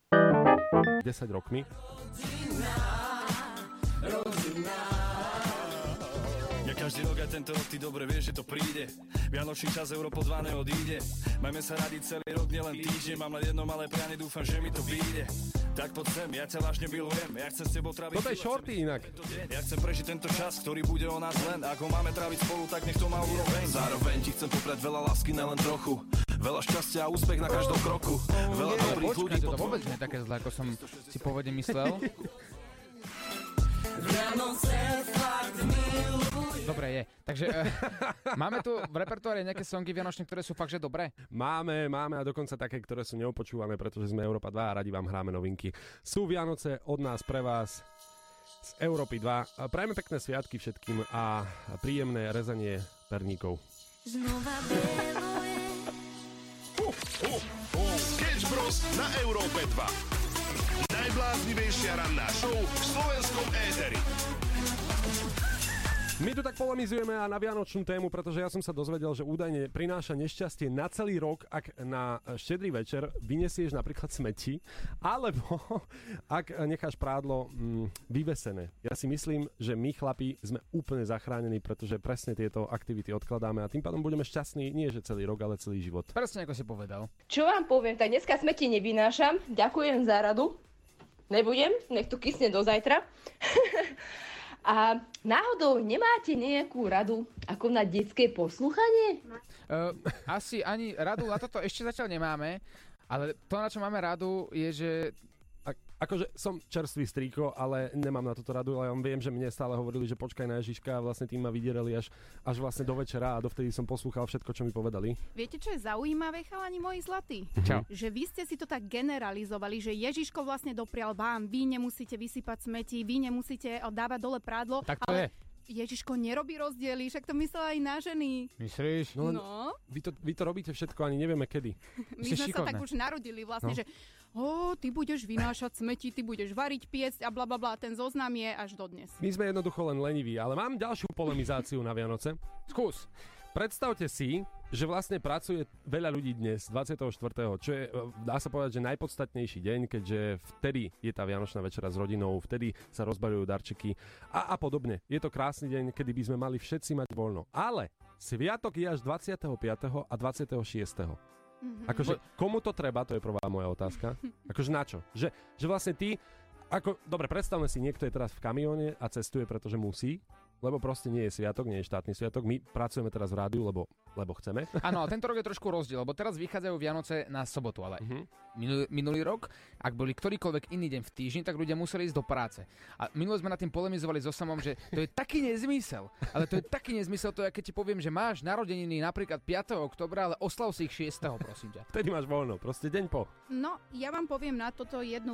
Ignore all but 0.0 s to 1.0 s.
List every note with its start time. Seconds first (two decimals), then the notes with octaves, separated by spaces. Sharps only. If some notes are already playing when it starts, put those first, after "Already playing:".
0.12 E3 G3 D5 D#5 F#6 G6
0.30 D3 A3 D4
0.45 C4 D#4 G4 G#4 D5 G#5
0.58 D#5
0.72 E3 A3 E4 G4
0.84 A#3 A6